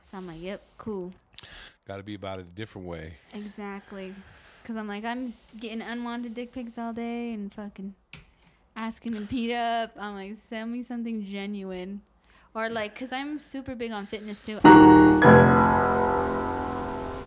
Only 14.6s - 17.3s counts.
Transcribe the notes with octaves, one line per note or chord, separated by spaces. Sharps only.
D#1 D#3 F#4 A#5 F#6
F1 D2 B4 G#6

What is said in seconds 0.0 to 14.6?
so i'm like yep cool. Got to be about it a different way. exactly. Because i'm like i'm getting unwanted dick pics all day and fucking asking to meet up. I'm like send me something genuine. Or like because i'm super big on fitness too.